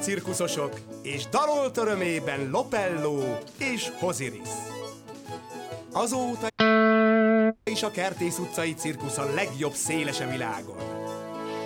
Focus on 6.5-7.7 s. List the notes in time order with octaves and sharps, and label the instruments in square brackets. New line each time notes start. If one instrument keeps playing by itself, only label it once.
[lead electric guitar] A3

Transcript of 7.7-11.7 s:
is a Kertész utcai cirkusz a legjobb széles világon.